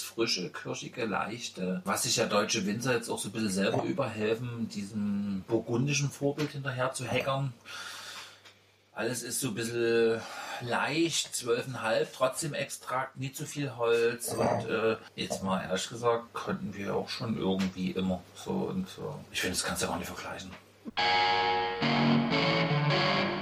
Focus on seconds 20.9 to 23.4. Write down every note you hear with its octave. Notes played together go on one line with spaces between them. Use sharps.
A#4 F#5 G#5
D3 A#3 C#4
E3 A4 C#5
D3
G2 G3 F4 G4 C#5